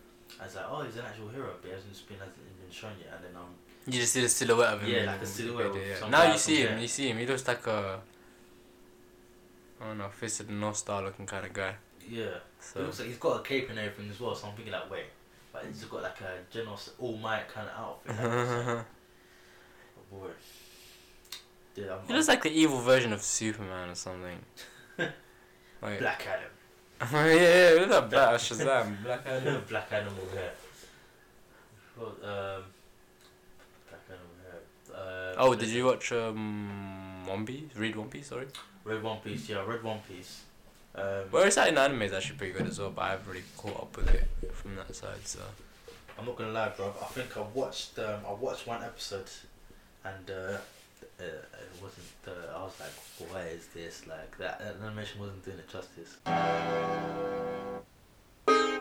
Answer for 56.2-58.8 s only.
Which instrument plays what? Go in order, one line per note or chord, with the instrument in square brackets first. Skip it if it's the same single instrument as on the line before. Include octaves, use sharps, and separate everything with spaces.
[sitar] E2 G2 B2
[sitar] C4 D#4 G#4 [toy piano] A4